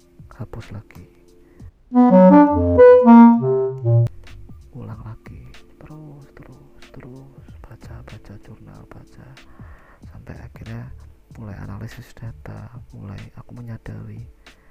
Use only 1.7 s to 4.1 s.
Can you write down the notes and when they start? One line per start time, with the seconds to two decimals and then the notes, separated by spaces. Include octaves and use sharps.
1.94 B3
2.11 F#3
2.31 D4
2.51 F2
2.78 B4
3.04 A#3
3.38 C3
3.82 A#2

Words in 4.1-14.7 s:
ulang lagi terus terus terus baca baca jurnal baca sampai akhirnya mulai analisis data mulai aku menyadari